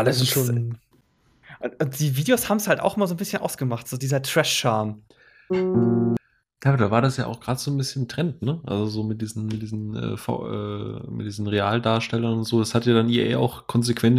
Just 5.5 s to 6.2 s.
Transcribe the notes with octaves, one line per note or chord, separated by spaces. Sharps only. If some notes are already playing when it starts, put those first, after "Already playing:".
Already playing: F#3
A#2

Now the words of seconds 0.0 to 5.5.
das, das ist schon und die Videos haben es halt auch mal so ein bisschen ausgemacht, so dieser Trash-Charme.